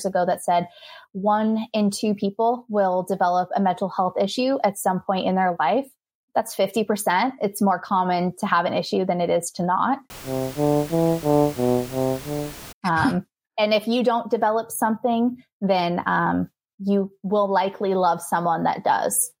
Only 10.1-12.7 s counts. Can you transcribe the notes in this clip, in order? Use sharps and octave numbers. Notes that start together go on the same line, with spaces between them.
C3
D3
E3
D3
B2
C3
D3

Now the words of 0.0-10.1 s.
ago that said one in two people will develop a mental health issue at some point in their life that's 50%. It's more common to have an issue than it is to not.